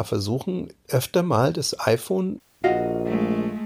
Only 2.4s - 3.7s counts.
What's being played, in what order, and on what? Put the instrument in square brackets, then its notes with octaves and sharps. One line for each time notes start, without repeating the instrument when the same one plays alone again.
[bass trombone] A#1 [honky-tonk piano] F4 [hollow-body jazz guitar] F#4 D#5 F5
[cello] G#3 A3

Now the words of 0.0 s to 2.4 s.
versuchen, öfter mal das iPhone